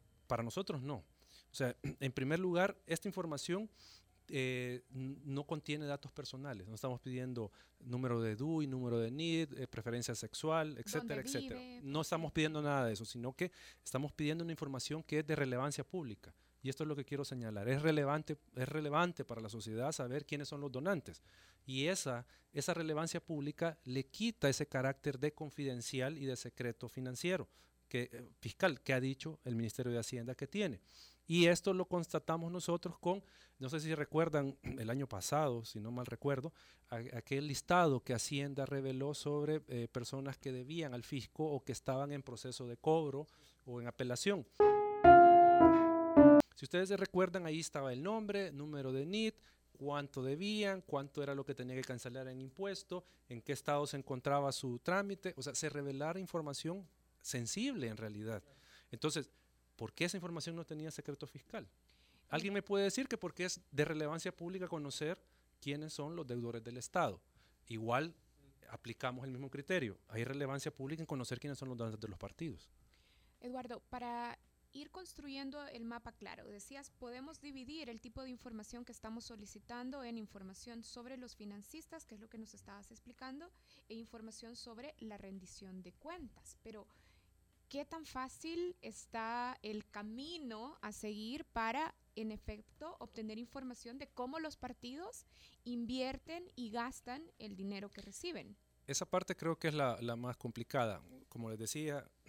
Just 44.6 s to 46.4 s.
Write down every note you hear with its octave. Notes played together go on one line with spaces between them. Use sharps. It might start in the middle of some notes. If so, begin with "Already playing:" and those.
Already playing: G#4
F4
E4
D4